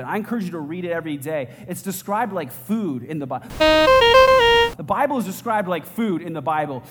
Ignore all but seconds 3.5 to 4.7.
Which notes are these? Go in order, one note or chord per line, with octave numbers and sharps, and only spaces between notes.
D#4
C5
A#4
C5
C5
A#4